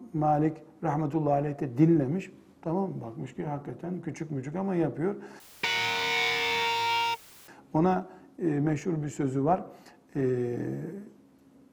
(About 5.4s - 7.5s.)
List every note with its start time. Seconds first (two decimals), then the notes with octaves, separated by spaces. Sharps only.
5.64 A#4 F#5